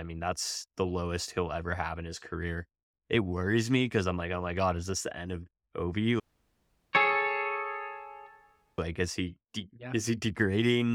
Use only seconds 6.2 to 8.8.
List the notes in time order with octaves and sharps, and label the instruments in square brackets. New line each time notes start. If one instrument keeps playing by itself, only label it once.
[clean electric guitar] G#4 A4 C#5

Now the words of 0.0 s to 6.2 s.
I mean, that's the lowest he'll ever have in his career. It worries me because I'm like, oh my god, is this the end of Ovi?